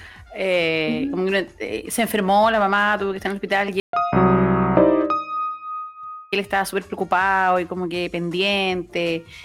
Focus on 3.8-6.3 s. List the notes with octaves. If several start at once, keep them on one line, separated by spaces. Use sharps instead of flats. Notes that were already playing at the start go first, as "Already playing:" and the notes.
F5 D#6
C2 F#3
D#4 E4 G4 C5 D5 D#5
D#6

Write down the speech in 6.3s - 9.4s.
él estaba súper preocupado y como que pendiente